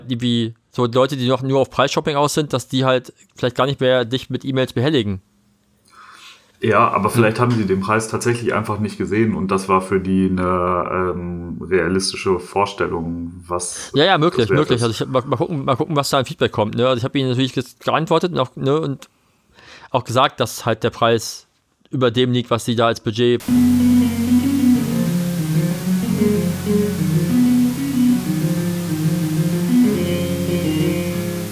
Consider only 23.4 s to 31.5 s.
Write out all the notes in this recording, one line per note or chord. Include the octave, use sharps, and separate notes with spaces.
F#2 C#3 B3
B3
B3
A#3
B3
B3
C#4
B3
F2 C#3 A#3
F3
F3
D#3
F3
F#3
F#3
F#2 C#3 A#3
G#3
F3
F#3
G#3
F#3
D#3
F3
F2 C#3 B3
B3
C#4
B3
F#3
D#3
F3
G#2 F3
D#3
F3
D#3
F3
F3
B3
F#2 C#3 G#3
F3
F3
F3
D#3
F3
G#2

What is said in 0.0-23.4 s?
wie so Leute, die noch nur auf Preisshopping aus sind, dass die halt vielleicht gar nicht mehr dich mit E-Mails behelligen. Ja, aber vielleicht haben die den Preis tatsächlich einfach nicht gesehen und das war für die eine ähm, realistische Vorstellung, was. Ja, ja, möglich, möglich. Ist. Also ich, mal, mal, gucken, mal gucken, was da ein Feedback kommt. Ne? Also ich habe ihnen natürlich geantwortet und auch, ne, und auch gesagt, dass halt der Preis über dem liegt, was sie da als Budget